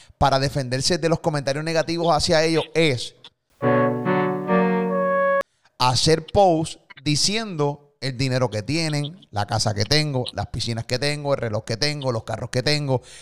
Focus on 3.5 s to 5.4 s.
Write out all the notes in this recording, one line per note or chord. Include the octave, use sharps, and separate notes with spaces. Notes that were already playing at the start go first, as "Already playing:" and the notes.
B2 D3 C#5
D3 F#3
F#3 A#3 D5
C#5